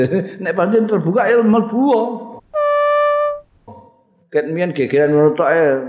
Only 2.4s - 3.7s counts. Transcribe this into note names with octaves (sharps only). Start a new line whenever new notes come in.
D5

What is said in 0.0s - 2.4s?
nek pancen terbuka ya mlebu.